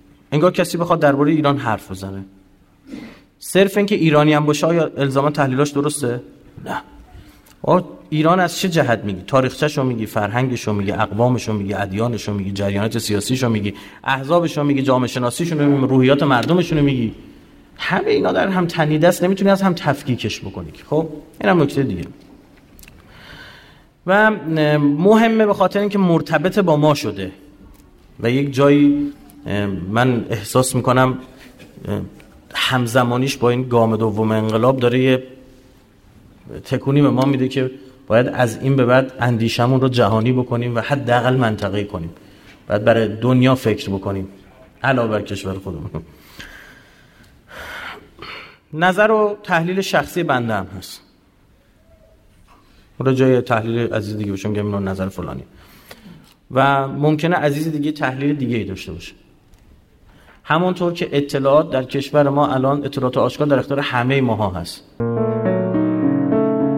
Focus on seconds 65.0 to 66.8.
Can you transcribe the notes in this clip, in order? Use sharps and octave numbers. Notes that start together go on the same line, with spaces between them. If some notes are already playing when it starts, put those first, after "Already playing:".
Already playing: A#2
A3
F#3
D#4
C#3
A3
C#3